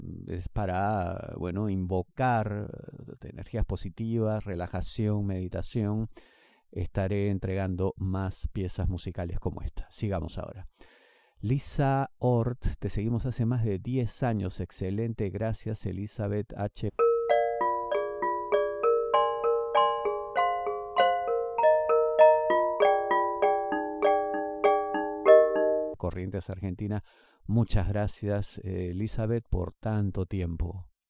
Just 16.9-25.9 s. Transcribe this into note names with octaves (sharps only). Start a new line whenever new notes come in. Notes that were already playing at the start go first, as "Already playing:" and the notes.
A#4
D5 F5
F4
G#4 D5
F4
G#4 D5
A#4
D5 G#5 C6
A#4
D5 G#5 C6
G#4
C5 F5 C6
G#4
C5 F5 C6
A#4
D#5 A#5
A#4
D#5 A#5
F4
G#4 D5 G5
F4
G#4 D5 G5
D#4
G#4 D5 G5
D#4
G#4 D5 G5
D#4
G4 A#4 D#5
D#4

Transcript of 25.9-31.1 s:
Corrientes Argentina. Muchas gracias eh, Elizabeth por tanto tiempo.